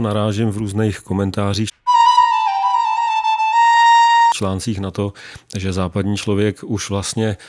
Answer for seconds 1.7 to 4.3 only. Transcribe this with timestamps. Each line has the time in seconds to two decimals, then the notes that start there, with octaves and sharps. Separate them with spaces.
1.87 B5
1.94 A#5
2.05 B5
2.17 A#5
2.31 A5
2.47 G5
2.63 B5
2.74 A#5
2.84 A5
2.96 A#5
3.08 A5
3.23 A5
3.37 A5
3.52 A#5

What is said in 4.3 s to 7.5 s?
článcích na to, že západní člověk už vlastně